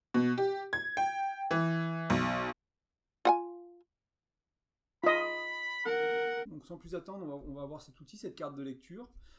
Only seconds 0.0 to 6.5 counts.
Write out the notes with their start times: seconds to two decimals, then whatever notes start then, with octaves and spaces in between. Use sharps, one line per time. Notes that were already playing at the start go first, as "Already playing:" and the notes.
0.14 B2
0.38 G4
0.73 G#6
0.97 G5
1.51 E3
2.10 B1
3.25 F4 F#5 G#5
5.04 F4 D#5 B5
5.86 A#4 F#5